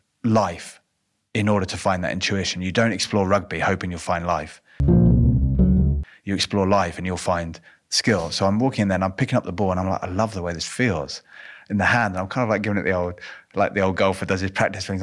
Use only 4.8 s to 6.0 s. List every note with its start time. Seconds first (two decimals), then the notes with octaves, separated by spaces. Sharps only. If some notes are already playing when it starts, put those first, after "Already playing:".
Already playing: C#2
4.88 A#2 F3
5.06 C2
5.23 C2
5.41 C2
5.59 C#2 F#3
5.77 C#2